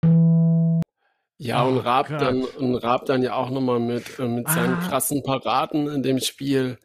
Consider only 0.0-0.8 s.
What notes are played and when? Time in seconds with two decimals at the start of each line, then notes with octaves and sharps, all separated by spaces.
0.03 E3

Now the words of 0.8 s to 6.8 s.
Ja, und Raab Gott. dann, und Raab dann ja auch nochmal mit, äh, mit seinen Ah. krassen Paraden in dem Spiel.